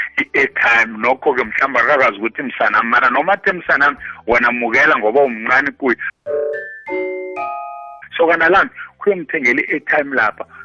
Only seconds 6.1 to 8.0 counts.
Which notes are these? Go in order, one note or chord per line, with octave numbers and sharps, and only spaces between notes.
G4 A4 A#4 C#5 D5
G6 A6
D#4 F#4 C#5 A5 C7
E5 F5 G#5 D#6 D7 D#7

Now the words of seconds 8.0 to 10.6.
Sokana lami kuyomthengela i-airtime lapha.